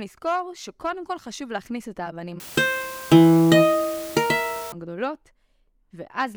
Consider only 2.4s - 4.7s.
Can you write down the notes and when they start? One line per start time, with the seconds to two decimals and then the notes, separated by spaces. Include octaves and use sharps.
2.57 C5
3.12 E3
3.52 D#5
4.17 A#4
4.30 E5